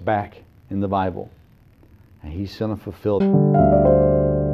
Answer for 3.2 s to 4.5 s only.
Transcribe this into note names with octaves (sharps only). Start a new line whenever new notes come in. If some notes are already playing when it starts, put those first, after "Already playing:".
Already playing: G3
D3
F5
D2 E5
D5
C5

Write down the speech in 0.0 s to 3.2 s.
back in the Bible. And He's going to fulfill